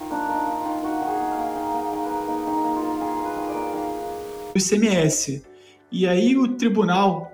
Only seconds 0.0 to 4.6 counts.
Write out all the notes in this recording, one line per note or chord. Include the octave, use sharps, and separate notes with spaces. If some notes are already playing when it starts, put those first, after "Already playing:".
Already playing: D#3 F4
A#3 D4
A#3
D#4
A#3
F4
D#3
D#3 F#4
D#3
G#4
A#3
F5
A#3
D#3 D#5
A#3
D#3 A#4
B4
A#3
A#3 D#4
D#3
D#4
A#3
F4
A#3
D#3 G#4
A#3
B4
D#3
D5
A#3
D#3 F5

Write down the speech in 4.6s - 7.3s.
ICMS. E aí o tribunal,